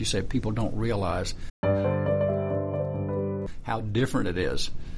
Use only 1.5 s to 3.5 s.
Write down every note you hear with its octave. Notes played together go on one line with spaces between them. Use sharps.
G2 D5
D3 C5
G2 D5
D5
G3 E5
G2 D5
D3 D5
C5
G2
B4
G3